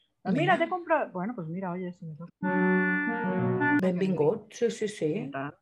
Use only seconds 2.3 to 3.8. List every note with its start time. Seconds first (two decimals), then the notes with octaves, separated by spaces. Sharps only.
2.43 F#3 D4
3.07 A#3
3.24 F#3
3.39 B2
3.60 D4